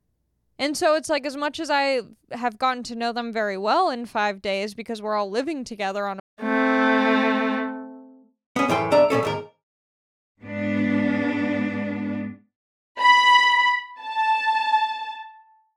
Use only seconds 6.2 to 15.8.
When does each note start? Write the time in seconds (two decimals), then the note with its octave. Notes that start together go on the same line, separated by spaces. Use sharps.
6.42 A3 C4
8.56 B3 C#4
8.68 F#2 A2 E3 G5 C6
8.91 B1 G2 D4 E5 A#5
9.10 A#2 E3 C#4 A4
9.23 D#2 G#2 A#4
10.42 G#2 B3 D4
13.01 B5
14.01 A5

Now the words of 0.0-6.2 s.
And so it's like as much as I have gotten to know them very well in 5 days because we're all living together on